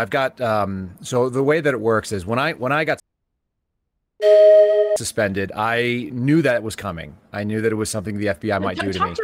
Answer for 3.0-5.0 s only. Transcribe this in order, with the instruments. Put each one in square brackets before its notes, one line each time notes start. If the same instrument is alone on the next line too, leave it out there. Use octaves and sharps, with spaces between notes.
[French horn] G#4 [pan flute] D#5